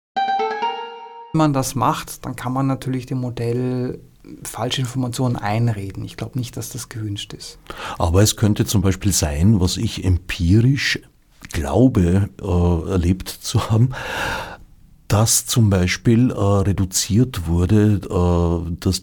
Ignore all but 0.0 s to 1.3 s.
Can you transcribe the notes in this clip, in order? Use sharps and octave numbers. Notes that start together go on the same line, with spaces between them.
G5
G5
A4
G#5
A#4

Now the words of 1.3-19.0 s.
man das macht, dann kann man natürlich dem Modell falsche Informationen einreden. Ich glaube nicht, dass das gewünscht ist. Aber es könnte zum Beispiel sein, was ich empirisch glaube, äh, erlebt zu haben, dass zum Beispiel äh, reduziert wurde, äh, dass